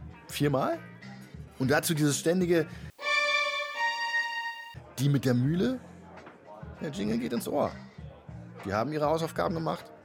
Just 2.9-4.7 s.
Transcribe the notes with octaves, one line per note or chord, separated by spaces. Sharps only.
D5 C#6 D6
A#5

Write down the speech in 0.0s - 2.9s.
Viermal? Und dazu dieses ständige